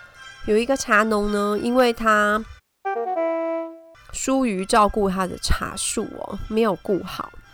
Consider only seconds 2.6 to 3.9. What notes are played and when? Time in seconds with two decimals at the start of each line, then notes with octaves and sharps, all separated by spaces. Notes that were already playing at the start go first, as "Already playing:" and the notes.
2.85 G4
2.95 A#3
3.05 F#4
3.16 E4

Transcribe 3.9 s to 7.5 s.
疏于照顾他的茶树哦，没有顾好，